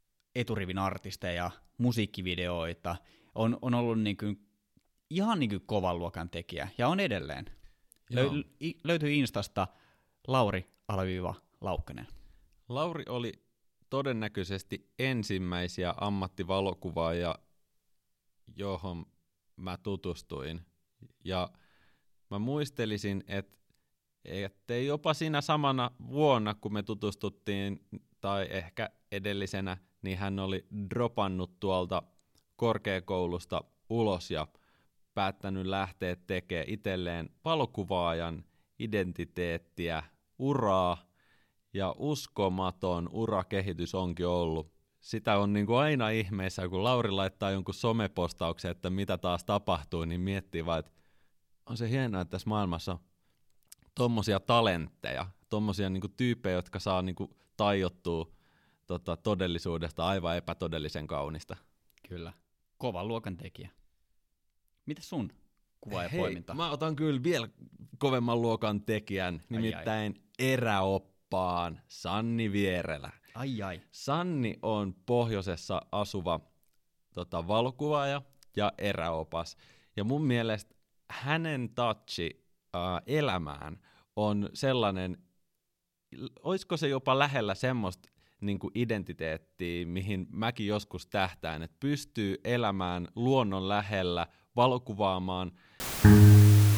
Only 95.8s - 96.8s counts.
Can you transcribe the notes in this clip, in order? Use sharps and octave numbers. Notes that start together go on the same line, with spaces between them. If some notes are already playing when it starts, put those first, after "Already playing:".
G#2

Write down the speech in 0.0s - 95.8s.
eturivin artisteja, musiikkivideoita, on, on ollut niin kuin, ihan niin kuin kovan luokan tekijä, ja on edelleen. Löy- löytyy Instasta Lauri Alviiva Laukkanen. Lauri oli todennäköisesti ensimmäisiä ammattivalokuvaajia, johon mä tutustuin. Ja mä muistelisin, että ettei jopa siinä samana vuonna, kun me tutustuttiin, tai ehkä edellisenä, niin hän oli dropannut tuolta korkeakoulusta ulos ja päättänyt lähteä tekemään itselleen valokuvaajan identiteettiä, uraa, ja uskomaton urakehitys onkin ollut. Sitä on niin kuin aina ihmeessä, kun Lauri laittaa jonkun somepostauksen, että mitä taas tapahtuu, niin miettii vaan, että on se hienoa, että tässä maailmassa tommosia talentteja, tommosia niinku tyyppejä, jotka saa niinku tajottua tota, todellisuudesta aivan epätodellisen kaunista. Kyllä. Kova luokan tekijä. Mitä sun kuva ja Hei, poiminta? mä otan kyllä vielä kovemman luokan tekijän, nimittäin eräoppaan Sanni Vierelä. Ai ai. Sanni on pohjoisessa asuva tota, valokuvaaja ja eräopas. Ja mun mielestä hänen touchi äh, elämään on sellainen, olisiko se jopa lähellä semmoista niin identiteettiä, mihin mäkin joskus tähtään, että pystyy elämään luonnon lähellä, valokuvaamaan